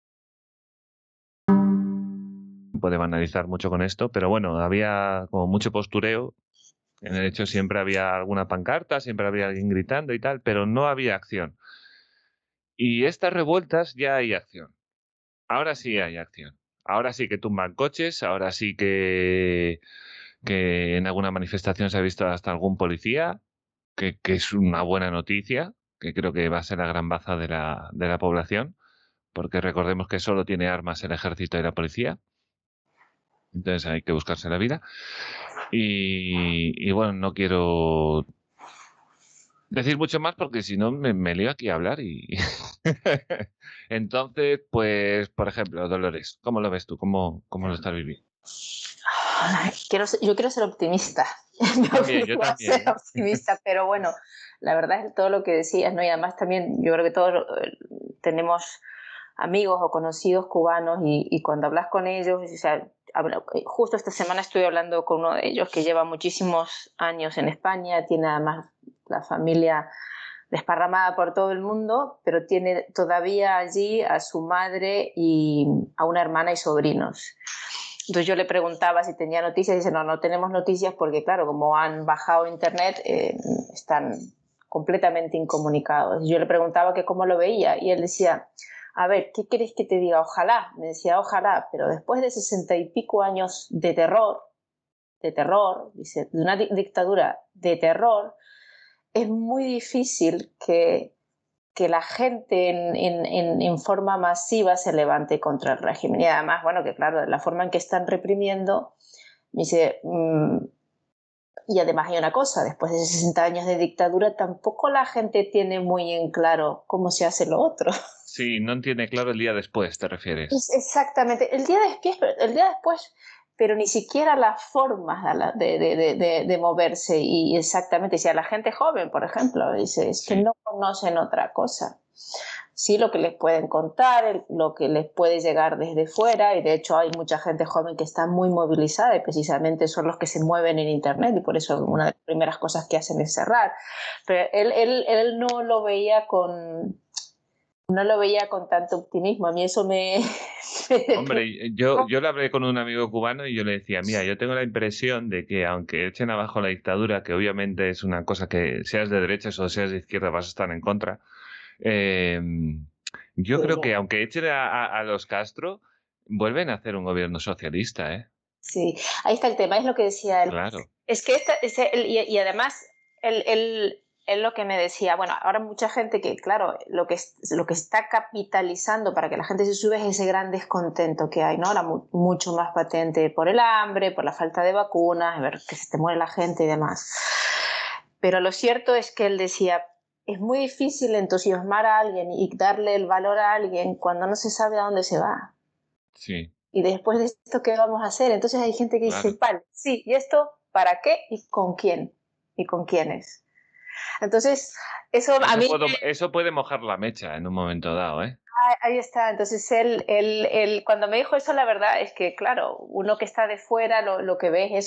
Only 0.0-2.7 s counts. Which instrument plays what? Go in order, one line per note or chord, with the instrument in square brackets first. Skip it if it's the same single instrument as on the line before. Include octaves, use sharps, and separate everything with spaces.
[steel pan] G3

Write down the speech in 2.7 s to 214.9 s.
puede banalizar mucho con esto, pero bueno, había como mucho postureo. En el hecho siempre había alguna pancarta, siempre había alguien gritando y tal, pero no había acción. Y estas revueltas ya hay acción. Ahora sí hay acción. Ahora sí que tumban coches, ahora sí que, que en alguna manifestación se ha visto hasta algún policía, que, es una buena noticia, que creo que va a ser la gran baza de la, de la población, porque recordemos que solo tiene armas el ejército y la policía. Entonces hay que buscarse la vida. Y, y bueno, no quiero decir mucho más porque si no me, me lío aquí a hablar y entonces pues por ejemplo Dolores ¿cómo lo ves tú? ¿cómo, cómo lo estás viviendo? Quiero yo quiero ser optimista también, yo también. ser optimista pero bueno la verdad es todo lo que decías ¿no? y además también yo creo que todos eh, tenemos amigos o conocidos cubanos y, y cuando hablas con ellos o sea, justo esta semana estuve hablando con uno de ellos que lleva muchísimos años en España, tiene además la familia desparramada por todo el mundo, pero tiene todavía allí a su madre y a una hermana y sobrinos. Entonces yo le preguntaba si tenía noticias y dice, no, no tenemos noticias porque claro, como han bajado internet, eh, están completamente incomunicados. Yo le preguntaba que cómo lo veía y él decía, a ver, ¿qué querés que te diga? Ojalá, me decía, ojalá, pero después de sesenta y pico años de terror, de terror, dice, de una dictadura de terror, es muy difícil que, que la gente en, en, en, forma masiva se levante contra el régimen. Y además, bueno, que claro, la forma en que están reprimiendo, me dice, mm, y además hay una cosa, después de 60 años de dictadura, tampoco la gente tiene muy en claro cómo se hace lo otro. Sí, no tiene claro el día después, te refieres. exactamente, el día después, el día después pero ni siquiera las formas de, de, de, moverse y exactamente, si a la gente joven, por ejemplo, dice, es que no conocen otra cosa. Sí, lo que les pueden contar, lo que les puede llegar desde fuera, y de hecho hay mucha gente joven que está muy movilizada y precisamente son los que se mueven en Internet y por eso una de las primeras cosas que hacen es cerrar. Pero él, él, él no lo veía con, no lo veía con tanto optimismo. A mí eso me... Hombre, yo, yo le hablé con un amigo cubano y yo le decía, mira, yo tengo la impresión de que aunque echen abajo la dictadura, que obviamente es una cosa que seas de derechas o seas de izquierda vas a estar en contra, eh, yo creo que aunque echen a, los Castro, vuelven a hacer un gobierno socialista, ¿eh? Sí, ahí está el tema, es lo que decía él. Claro. Es que esta, y, y, además el, el, él lo que me decía, bueno, ahora mucha gente que, claro, lo que, lo que está capitalizando para que la gente se sube es ese gran descontento que hay, ¿no? Ahora mucho más patente por el hambre, por la falta de vacunas, ver que se te muere la gente y demás. Pero lo cierto es que él decía, es muy difícil entusiasmar a alguien y darle el valor a alguien cuando no se sabe a dónde se va. Sí. Y después de esto, ¿qué vamos a hacer? Entonces hay gente que dice, vale, sí, ¿y esto para qué y con quién? ¿Y con quiénes? Entonces, eso, a mí... eso puede mojar la mecha en un momento dado, ¿eh? Ahí está, entonces él, él, él, cuando me dijo eso, la verdad es que, claro, uno que está de fuera lo, lo, que ve es